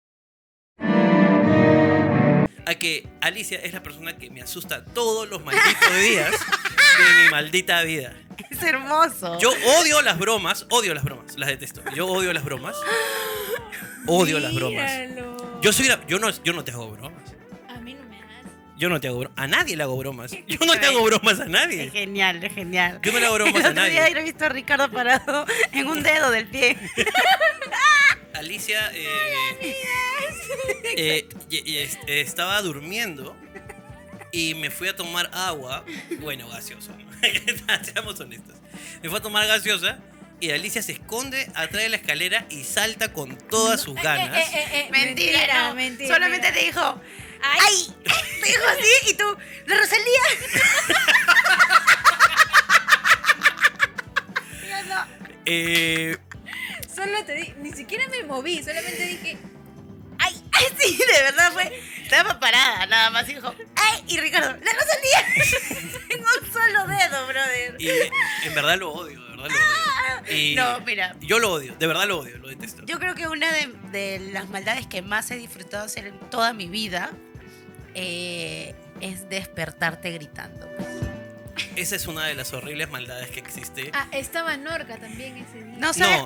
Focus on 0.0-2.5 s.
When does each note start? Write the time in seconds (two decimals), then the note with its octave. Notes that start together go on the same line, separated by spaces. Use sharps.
0.81 E3 F#3 G3 A3 A#3 D4
1.42 G2 A#2 D3 A#3 D#4
2.09 B2 D3 D#3 F#3 G3 A3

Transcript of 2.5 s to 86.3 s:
a que Alicia es la persona que me asusta todos los malditos días de mi maldita vida. Es hermoso. Yo odio las bromas, odio las bromas, las detesto. Yo odio las bromas. Odio las bromas. Míralo. Yo soy la- yo no yo no te hago bromas. A mí no me hagas. Yo no te hago bromas. A nadie le hago bromas. Yo no te hago bromas a Es nadie. genial, es genial. Yo no le hago bromas a otro día nadie. yo he visto a Ricardo parado en un dedo del pie. Alicia eh, eh, y- y est- estaba durmiendo y me fui a tomar agua, bueno, gaseosa, seamos honestos. Me fui a tomar gaseosa y Alicia se esconde atrás de la escalera y salta con todas sus ganas. Eh, eh, eh, eh, Mentira, mentira, no. mentira. Solamente te dijo, Ay. ¡ay! Te dijo así y tú, ¡la Rosalía! No. Eh, Solo te di. Ni siquiera me moví, solamente dije. ¡Ay! ay, Sí, de verdad fue. Estaba parada, nada más y dijo, ¡ay! Y Ricardo, ¡la Rosalía! en un solo dedo, brother. y en verdad lo odio, de verdad lo odio. Y No, mira. Yo lo odio, de verdad lo odio, lo detesto. Yo creo que una de, de las maldades que más he disfrutado hacer en toda mi vida eh, es despertarte gritando. Esa es una de las horribles maldades que existe. Ah, estaba Norca también ese día. No sabes No.